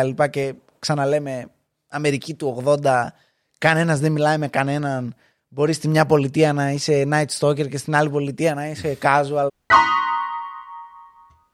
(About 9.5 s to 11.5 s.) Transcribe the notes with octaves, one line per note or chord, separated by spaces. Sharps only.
A#5 C6 C#6 D#6 F#6 B6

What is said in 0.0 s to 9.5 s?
λοιπά και ξαναλέμε Αμερική του 80 κανένας δεν μιλάει με κανέναν μπορείς στη μια πολιτεία να είσαι night stalker και στην άλλη πολιτεία να είσαι casual